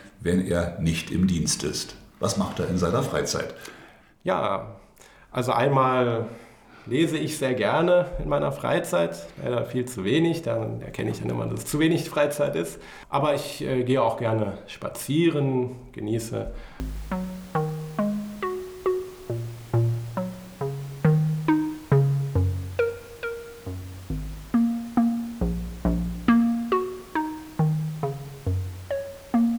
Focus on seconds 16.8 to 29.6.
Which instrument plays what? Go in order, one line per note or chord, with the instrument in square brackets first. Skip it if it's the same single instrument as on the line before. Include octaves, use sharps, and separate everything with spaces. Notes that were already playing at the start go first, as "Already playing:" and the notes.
Already playing: [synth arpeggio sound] G#1
F#3
D#3
G#3
F#4
F#4
A#2
A#2
F#3
C#3
D#3
D#4
C#3
F#2
A#4
A#4
F#2
G#1
A#3
A#3
A#1
A#1
A#3
F#4
D#4
D#3
C#3
F#2
C#5
A#3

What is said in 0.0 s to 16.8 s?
wenn er nicht im Dienst ist? Was macht er in seiner Freizeit? Ja, also einmal lese ich sehr gerne in meiner Freizeit, leider viel zu wenig, dann erkenne ich dann immer, dass es zu wenig Freizeit ist. Aber ich äh, gehe auch gerne spazieren, genieße,